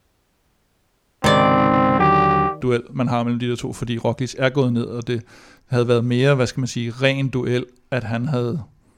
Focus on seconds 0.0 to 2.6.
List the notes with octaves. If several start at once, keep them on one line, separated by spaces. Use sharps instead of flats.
C#2 G#2 C3 D#3 C4 D5
D#2 D3 F#3 G4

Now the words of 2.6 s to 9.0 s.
duel, man har mellem de der to, fordi Roglic er gået ned, og det havde været mere, hvad skal man sige, ren duel, at han havde